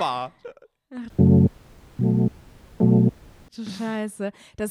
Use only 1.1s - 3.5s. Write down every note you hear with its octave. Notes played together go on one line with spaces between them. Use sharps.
F#2 C#3 F#3 A3
B2 F#3 A3
B2 F#3 A3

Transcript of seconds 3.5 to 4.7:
du Scheiße. Das